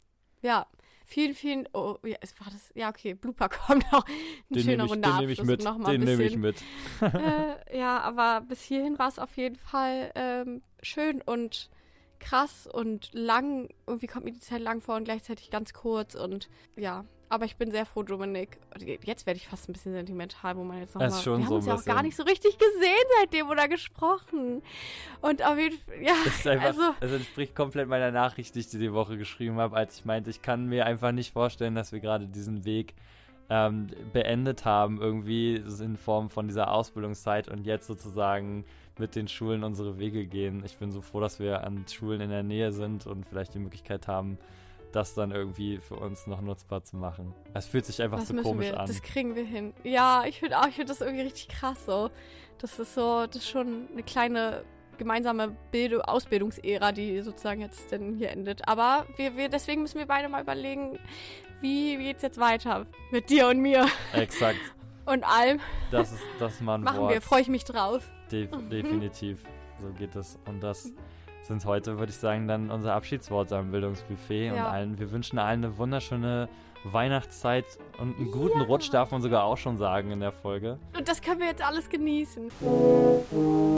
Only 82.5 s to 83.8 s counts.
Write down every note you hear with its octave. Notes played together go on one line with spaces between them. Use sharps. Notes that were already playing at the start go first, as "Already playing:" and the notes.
C#3 E3 B3
D#3 G#3 D#4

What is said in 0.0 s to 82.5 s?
Ja, vielen, vielen, oh, ja, es war das, ja, okay, Blooper kommt auch. Ein den schöner runder Den nehme ich mit, den nehme ich mit. äh, ja, aber bis hierhin war es auf jeden Fall ähm, schön und krass und lang. Irgendwie kommt mir die Zeit lang vor und gleichzeitig ganz kurz und ja. Aber ich bin sehr froh, Dominik. Jetzt werde ich fast ein bisschen sentimental, wo man jetzt noch es mal, schon wir haben so uns ja auch gar nicht so richtig gesehen seitdem oder gesprochen. Und auf jeden Fall, ja, das einfach, also. Das entspricht komplett meiner Nachricht, die ich dir die Woche geschrieben habe, als ich meinte, ich kann mir einfach nicht vorstellen, dass wir gerade diesen Weg ähm, beendet haben, irgendwie in Form von dieser Ausbildungszeit und jetzt sozusagen mit den Schulen unsere Wege gehen. Ich bin so froh, dass wir an Schulen in der Nähe sind und vielleicht die Möglichkeit haben, das dann irgendwie für uns noch nutzbar zu machen. Es fühlt sich einfach das so komisch wir, an. Das kriegen wir hin. Ja, ich finde auch, ich finde das irgendwie richtig krass so. Das ist so, das ist schon eine kleine gemeinsame Bildung, Ausbildungsära, die sozusagen jetzt denn hier endet. Aber wir, wir, deswegen müssen wir beide mal überlegen, wie geht's jetzt weiter mit dir und mir. Exakt. und allem. Das ist das Mann. Machen wir, freue ich mich drauf. De mhm. Definitiv. So geht es. Und das sind heute, würde ich sagen, dann unser Abschiedsworte am Bildungsbuffet. Ja. Und allen, wir wünschen allen eine wunderschöne Weihnachtszeit und einen guten ja. Rutsch, darf man sogar auch schon sagen in der Folge. Und das können wir jetzt alles genießen.